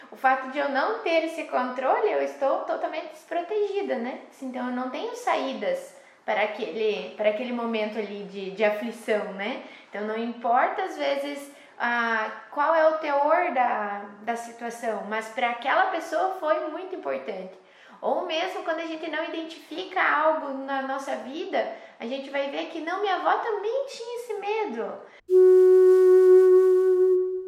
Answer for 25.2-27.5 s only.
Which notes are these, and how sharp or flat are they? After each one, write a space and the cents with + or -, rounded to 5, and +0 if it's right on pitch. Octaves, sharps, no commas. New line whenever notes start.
F#4 +5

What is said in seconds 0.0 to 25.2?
O fato de eu não ter esse controle, eu estou totalmente desprotegida, né? Então eu não tenho saídas para aquele, para aquele momento ali de, de aflição, né? Então não importa às vezes ah, qual é o teor da, da situação, mas para aquela pessoa foi muito importante. Ou mesmo quando a gente não identifica algo na nossa vida, a gente vai ver que não, minha avó também tinha esse medo.